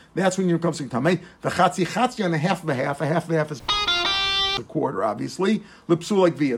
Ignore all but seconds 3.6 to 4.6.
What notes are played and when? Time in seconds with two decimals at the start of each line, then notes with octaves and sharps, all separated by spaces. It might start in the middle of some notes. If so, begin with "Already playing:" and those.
3.69 G#4
3.88 F4
4.06 G4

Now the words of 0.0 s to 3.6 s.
that's when you're coming tummy. The chatzi chatzi and a half of a half, a half of a half is